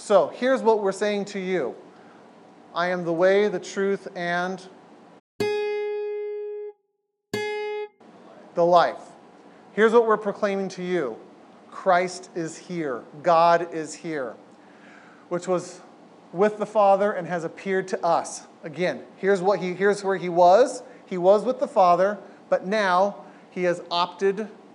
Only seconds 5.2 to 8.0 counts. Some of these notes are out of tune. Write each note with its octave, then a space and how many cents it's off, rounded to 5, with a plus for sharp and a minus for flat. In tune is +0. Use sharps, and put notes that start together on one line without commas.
G#4 +5
G#4 +20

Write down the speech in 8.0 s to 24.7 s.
the life. Here's what we're proclaiming to you Christ is here, God is here, which was with the Father and has appeared to us. Again, here's, what he, here's where he was. He was with the Father, but now he has opted